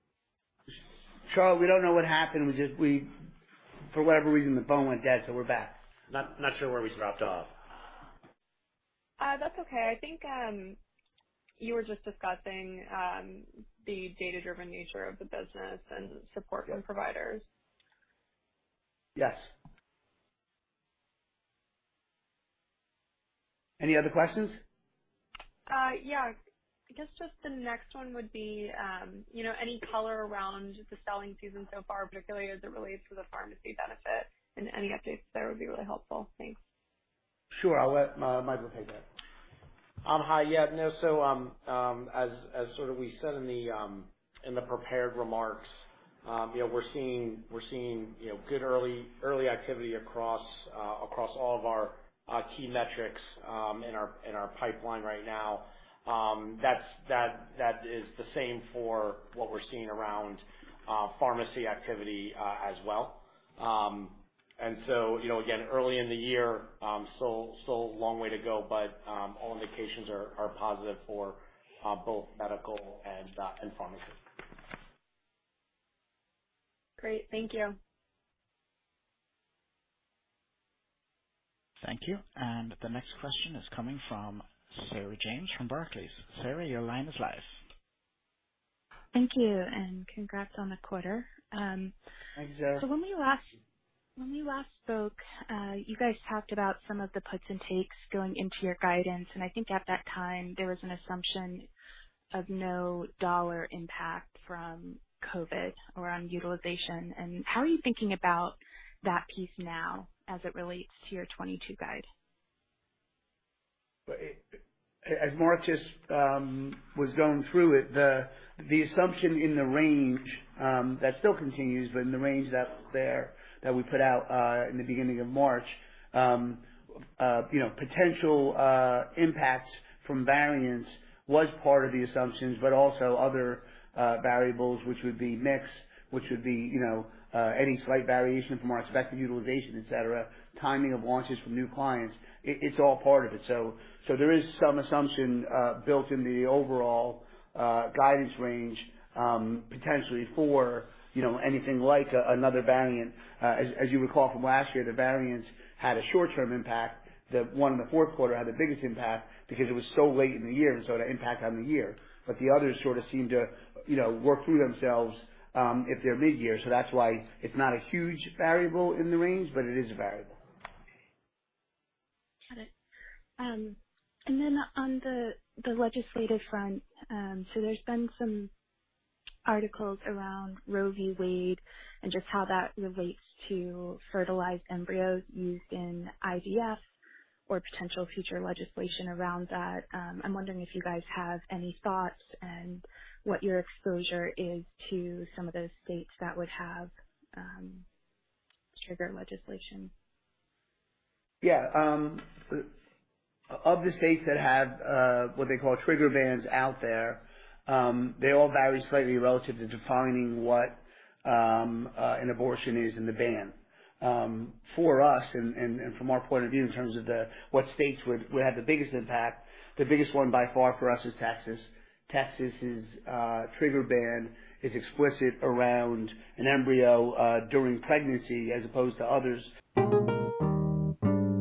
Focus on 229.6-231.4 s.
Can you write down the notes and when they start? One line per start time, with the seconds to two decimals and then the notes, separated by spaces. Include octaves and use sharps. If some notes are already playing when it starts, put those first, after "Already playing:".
229.77 C2 A#2 G#3 G4
229.92 G#4
230.08 A#4
230.40 D#2 D#3 G3
231.02 G#2 G3 D4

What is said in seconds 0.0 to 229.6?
Charlotte, we don't know what happened. We just we For whatever reason, the phone went dead, so we're back. Not not sure where we dropped off. Uh, that's okay. I think um, you were just discussing um, the data-driven nature of the business and support from providers. Yes. Any other questions? Uh, yeah. I guess just the next one would be, um, you know, any color around the selling season so far, particularly as it relates to the pharmacy benefit and any updates there would be really helpful. Thanks. Sure. I'll let uh, Michael take that. Hi. Yeah, no. So, um um as as sort of we said in the um in the prepared remarks, um you know, we're seeing we're seeing you know, good early early activity across uh across all of our uh key metrics um in our in our pipeline right now. Um That is that that is the same for what we're seeing around uh pharmacy activity uh as well. And so, you know, again, early in the year, um still a long way to go, but um, all indications are positive for uh, both medical and uh, and pharmacy. Great. Thank you. Thank you. And the next question is coming from Sarah James from Barclays. Sarah, your line is live. Thank you, and congrats on the quarter. Um, Thanks, Sarah. When we last spoke, uh, you guys talked about some of the puts and takes going into your guidance, and I think at that time there was an assumption of no dollar impact from COVID or on utilization. And how are you thinking about that piece now as it relates to your 2022 guide? As Mark just um, was going through it, the the assumption in the range um, that still continues, but in the range that's there that we put out uh, in the beginning of March, um, uh, you know, potential uh, impacts from variants was part of the assumptions, but also other uh, variables, which would be mix, which would be, you know, uh, any slight variation from our expected utilization, et cetera, timing of launches from new clients. It's all part of it. So, so there is some assumption uh, built in the overall uh guidance range, um, potentially for, you know, anything like another variant. As as you recall from last year, the variants had a short-term impact. The one in the fourth quarter had the biggest impact because it was so late in the year, and so the impact on the year. But the others sort of seem to, you know, work through themselves, um, if they're mid-year. So that's why it's not a huge variable in the range, but it is a variable. Got it. Um, and then on the the legislative front, um, so there's been some articles around Roe v. Wade and just how that relates to fertilized embryos used in IVF or potential future legislation around that. Um, I'm wondering if you guys have any thoughts and what your exposure is to some of those states that would have um, trigger legislation. Yeah. Um, of the states that have uh, what they call trigger bans out there, they all vary slightly relative to defining what um, uh, an abortion is in the ban. Um, for us and and, and from our point of view in terms of the what states would would have the biggest impact, the biggest one by far for us is Texas. Texas's uh, trigger ban is explicit around an embryo during pregnancy as opposed to others,